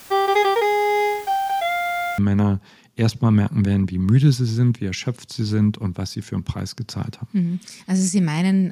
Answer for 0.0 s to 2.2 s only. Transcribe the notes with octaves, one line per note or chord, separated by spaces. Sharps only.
G4
G4
G#4
G4
A#4
G#4
G5
G5
F5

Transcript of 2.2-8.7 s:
Männer erstmal merken werden, wie müde sie sind, wie erschöpft sie sind und was sie für einen Preis gezahlt haben. Mhm. Also Sie meinen,